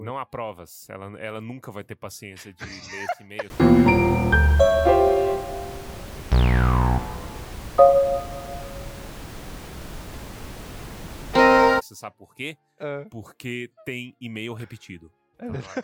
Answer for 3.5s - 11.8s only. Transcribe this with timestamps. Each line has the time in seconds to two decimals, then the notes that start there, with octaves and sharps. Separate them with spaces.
3.60 D#2 B2 E3 F4
3.85 D#1 A#5 D7
4.32 D2 G6
4.59 C#5 E5
4.85 F4 G4 C5
6.32 B1
7.78 C#5 F5 D#6
11.35 C4 A#4 D#5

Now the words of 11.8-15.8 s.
Você sabe por quê? Uh. Porque tem e-mail repetido. É. Então,